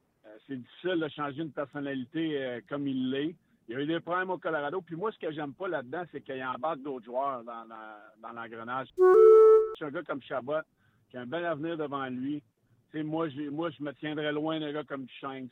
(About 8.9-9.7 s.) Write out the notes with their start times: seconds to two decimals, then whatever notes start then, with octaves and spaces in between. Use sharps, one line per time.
8.99 F#4
9.14 A4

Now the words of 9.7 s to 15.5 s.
C'est un gars comme Chabot qui a un bel avenir devant lui moi, je, moi, je me tiendrais loin d'un gars comme Shane.